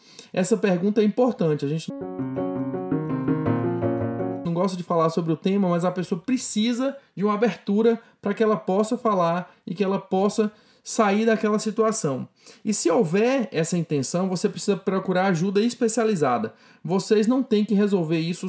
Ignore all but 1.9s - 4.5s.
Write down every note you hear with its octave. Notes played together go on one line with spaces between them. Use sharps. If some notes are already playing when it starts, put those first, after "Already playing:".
Already playing: C#4
F#3
C3
F#3 C#4
C3
F#3
D#3
C3 C4
D#3
A#2 C4
F3
A#2 C#4
A#2
F#3 C#4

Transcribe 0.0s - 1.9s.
Essa pergunta é importante. A gente